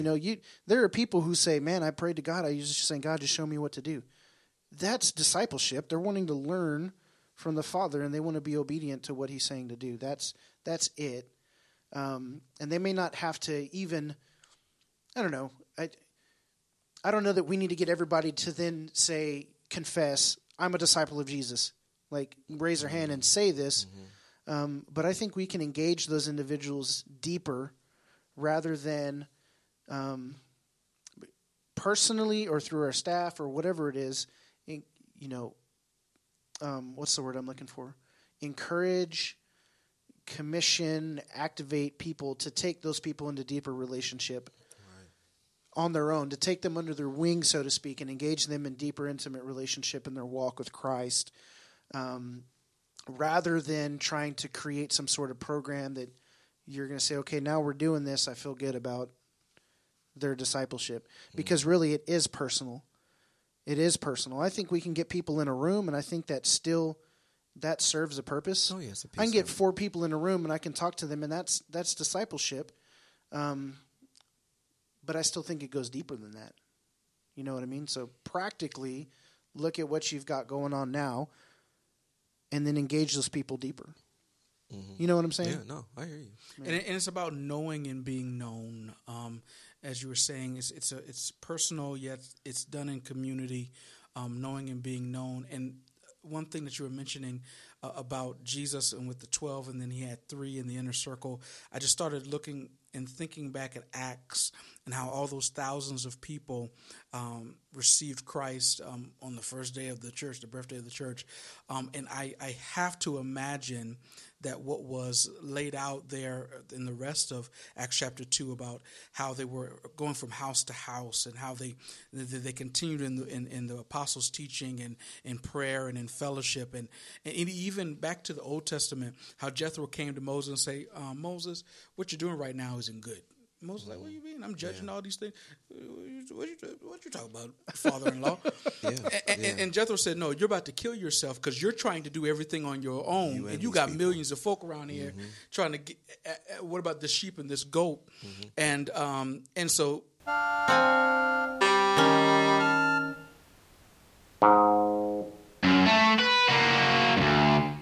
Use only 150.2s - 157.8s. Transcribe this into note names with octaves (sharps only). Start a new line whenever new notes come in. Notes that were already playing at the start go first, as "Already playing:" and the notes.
D4 F5
C4 F#5 G#5
G3
D#3 C#4 D#4
A5 F6
G#2
F#2
A3
B4
A#3 F#4
D2 G2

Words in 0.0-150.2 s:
you know, you there are people who say, "Man, I prayed to God. I was just saying, God, just show me what to do." That's discipleship. They're wanting to learn from the Father, and they want to be obedient to what He's saying to do. That's that's it. Um, and they may not have to even. I don't know. I I don't know that we need to get everybody to then say, confess, I'm a disciple of Jesus. Like, raise their hand and say this. Um, but I think we can engage those individuals deeper rather than um, personally or through our staff or whatever it is. in- You know, um, what's the word I'm looking for? Encourage, commission, activate people to take those people into deeper relationship on their own, to take them under their wing, so to speak, and engage them in deeper, intimate relationship in their walk with Christ, um, rather than trying to create some sort of program that you're going to say, okay, now we're doing this. I feel good about their discipleship because really it is personal. It is personal. I think we can get people in a room, and I think that still that serves a purpose. Oh, yes, I can get four people in a room, and I can talk to them, and that's that's discipleship. Um, but I still think it goes deeper than that. You know what I mean? So practically, look at what you've got going on now, and then engage those people deeper. You know what I'm saying? Yeah, no, I hear you. and, it, and it's about knowing and being known. Um, as you were saying, it's it's a it's personal yet it's done in community. Um, knowing and being known, and one thing that you were mentioning uh, about Jesus and with the twelve, and then he had three in the inner circle. I just started looking and thinking back at Acts and how all those thousands of people um, received Christ um, on the first day of the church, the birthday of the church, um, and I, I have to imagine that what was laid out there in the rest of Acts chapter two about how they were going from house to house and how they they, continued in the in, in the apostles' teaching and in prayer and in fellowship and and even back to the Old Testament how Jethro came to Moses and say um, Moses what you're doing right now isn't good. Moses like, what do you mean? I'm judging all these things. What you, what you talking about, father-in-law? Yeah, and, and, yeah. and Jethro said, "No, you're about to kill yourself because you're trying to do everything on your own, You and, you got people. Mm-hmm. millions of folk around here trying to get. Uh, uh, what about this sheep and this goat?" Mm-hmm. And um, and so